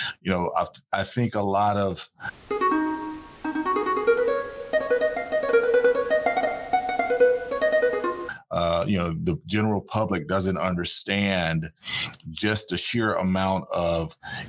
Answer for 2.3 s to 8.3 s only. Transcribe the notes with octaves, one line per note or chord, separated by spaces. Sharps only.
G#4
F#4
D#4
D#4
D#4
F#4
G#4
F#4
G#4
A#4
B4
C#5
D#5
C#5
B4
D#5
F5
D#5
C#5
B4
A#4
B4
B4
B4
C#5
D#5
F5
F#5
D#5
F5
F#5
F#5
F5
B4
B4
C#5
D#5
D#5
B4
G#4
F4